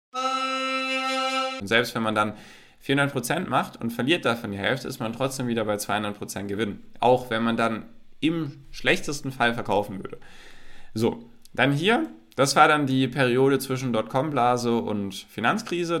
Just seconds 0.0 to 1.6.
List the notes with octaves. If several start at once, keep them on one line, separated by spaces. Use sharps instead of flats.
C4 E6